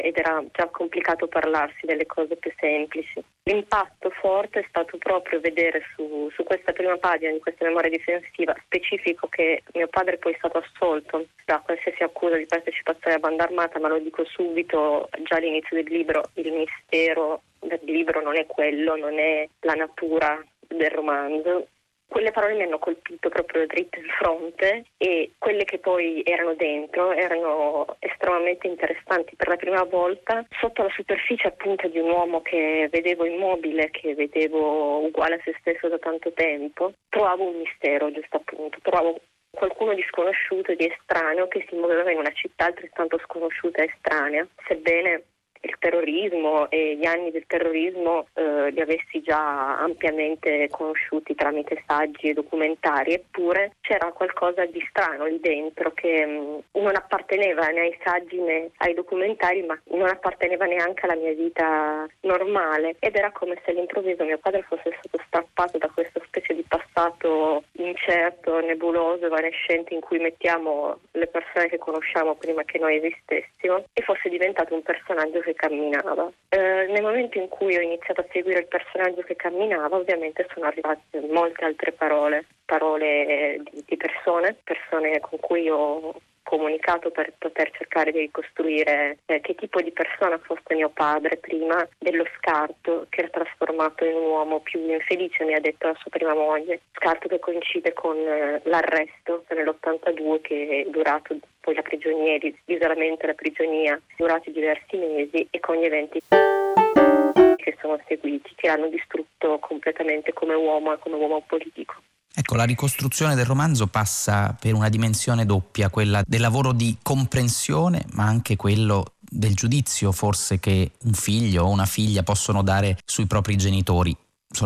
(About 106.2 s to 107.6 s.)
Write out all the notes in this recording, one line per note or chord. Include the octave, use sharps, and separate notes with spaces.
G4 A4 D5
A4 A5
D4 D#4 G4 C#5
E4 F#4 G5